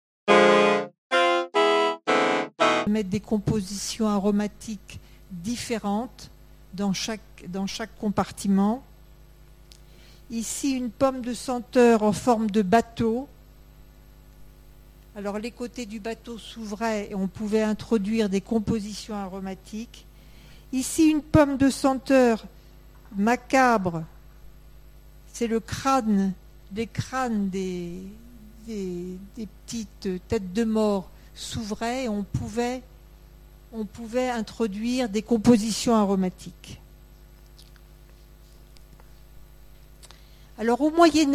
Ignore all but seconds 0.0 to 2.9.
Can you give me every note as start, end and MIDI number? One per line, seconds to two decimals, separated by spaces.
0.29 0.81 50
0.29 0.81 53
0.29 0.81 56
1.12 1.41 60
1.12 1.41 65
1.55 1.90 56
1.55 1.90 59
1.55 1.90 64
1.55 1.90 68
2.08 2.41 50
2.08 2.41 52
2.08 2.41 56
2.08 2.41 57
2.08 2.41 59
2.08 2.41 60
2.60 2.80 47
2.60 2.80 52
2.60 2.80 57
2.60 2.80 63
2.60 2.80 76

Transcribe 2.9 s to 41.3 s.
mettre des compositions aromatiques différentes dans chaque, compartiment. Ici, une pomme de senteur en forme de bateau. Alors les côtés du bateau s'ouvraient et on pouvait introduire des compositions aromatiques. Ici, une pomme de senteur macabre. C'est le crâne les crânes des, petites têtes de mort s'ouvraient et on pouvait, on pouvait introduire des compositions aromatiques. Alors au Moyen